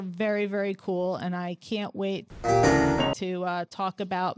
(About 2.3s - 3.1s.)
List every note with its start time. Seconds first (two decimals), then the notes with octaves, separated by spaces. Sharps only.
2.44 A#2 G4
2.63 D2 C#3 E3 D4 F#4 A#4
2.98 C#2 C#5 F7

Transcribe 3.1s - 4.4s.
to uh, talk about